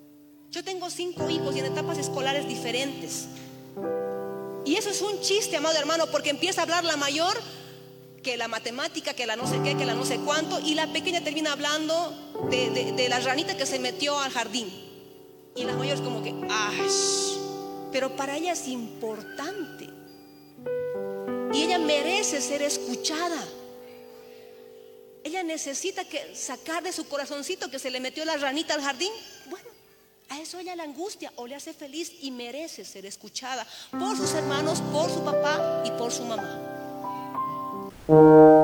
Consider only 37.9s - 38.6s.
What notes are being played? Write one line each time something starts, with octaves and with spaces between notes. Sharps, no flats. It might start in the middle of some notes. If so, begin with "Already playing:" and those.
D#3